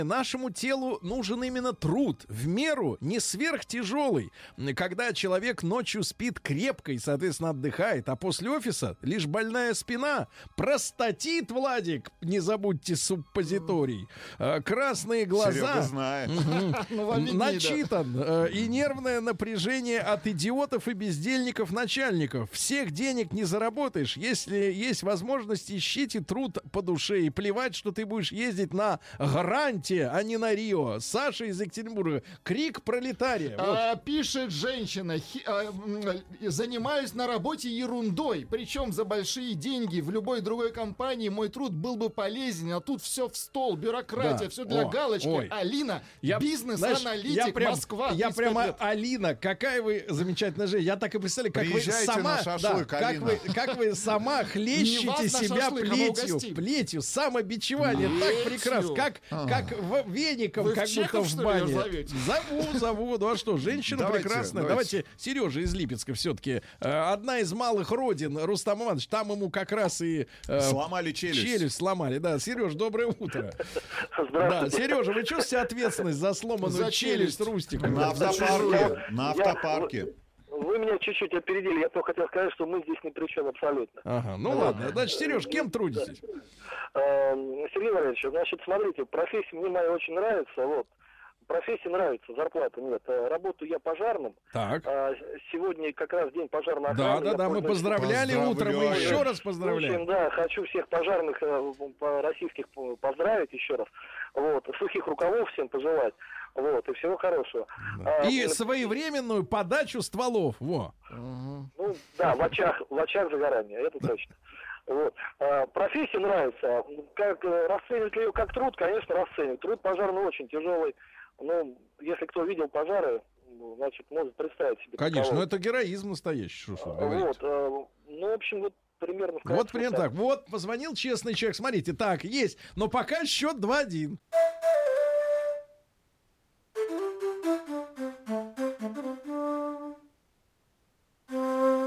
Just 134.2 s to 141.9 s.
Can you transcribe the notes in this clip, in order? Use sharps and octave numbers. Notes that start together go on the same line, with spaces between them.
E5
E5
D5
C5
D5
A4
E4
G4
G4
E4
D4
C4
A3
C4
A3
D4
C4
D4
C4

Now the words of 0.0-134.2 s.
Нашему телу нужен именно труд. В меру, не сверхтяжелый. Когда человек ночью спит крепко и, соответственно, отдыхает, а после офиса лишь больная спина. Простатит, Владик. Не забудьте суппозиторий. А, красные глаза. Серега знает. Ну. Начитан. э, И нервное напряжение от идиотов и бездельников начальников. Всех денег не заработаешь. Если есть возможность, ищите труд по душе. И плевать, что ты будешь ездить на Гранте, а не на Рио. Саша из Екатеринбурга. Крик пролетария. Вот. А, пишет женщина, «Хи- а, занимаюсь на работе ерундой, причем за большие деньги. В любой другой компании мой труд был бы полезен, а тут все в стол, бюрократия, Да. все для О, галочки. ой. Алина, бизнес-аналитик, я прям, Москва. Я 35 прямо, лет. Алина, какая вы замечательная женщина. Я так и представляю, как Приезжайте сама, на шашлык, да, как, вы, как вы сама хлещете себя шашлык, а плетью, плетью, самобичевание, так прекрасно, как, А. как в- веником, Вы в как будто Чехов, в что ли, бане. Зову, зову, ну а что, женщина Давайте, прекрасная. давайте. Давайте, Сережа из Липецка все-таки, одна из малых родин, Рустам Иванович, там ему как раз и... э, Сломали челюсть. Челюсть сломали, да. Сереж, доброе утро. Да, Сережа, вы чувствуете ответственность за сломанную За челюсть челюсть. Рустика? На автопарке. На Я- автопарке. Вы меня чуть-чуть опередили. Я только хотел сказать, что мы здесь ни при чем абсолютно. Ага, ну ладно. Значит, Сереж, кем трудитесь? Эм, Сергей Валерьевич, значит, смотрите, профессия мне моя очень нравится, вот. Профессия нравится, зарплаты нет. Э, Работаю я пожарным. Так. А, Сегодня как раз день пожарной Да, охраны. да, Я да, мы поздравляли утром, мы еще раз В поздравляем. общем, да, хочу всех пожарных э, российских по- поздравить еще раз. Вот, сухих рукавов всем пожелать. Вот, и всего хорошего. А, И э, своевременную подачу стволов. Во. Ну, да, в очах, в очах загорания, это точно. Вот. А, профессия нравится. Как э, расценивать ее как труд, конечно, расценивать. Труд пожарный очень тяжелый. Ну, если кто видел пожары, ну, значит, может представить себе. Конечно, ну это героизм настоящий. Что, что это. говорите. Вот, э, ну, в общем, вот примерно... Вот примерно так. Вот, позвонил честный человек. Смотрите, так, есть. Но пока счет 2-1.